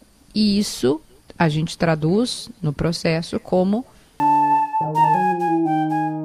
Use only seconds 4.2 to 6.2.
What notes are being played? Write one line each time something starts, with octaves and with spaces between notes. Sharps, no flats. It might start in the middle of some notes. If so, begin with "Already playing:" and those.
Already playing: D3 A5
D#3
D#3 A#5
A5
F#3 G#5
F3
G#5
E3
D#3 G5
G#5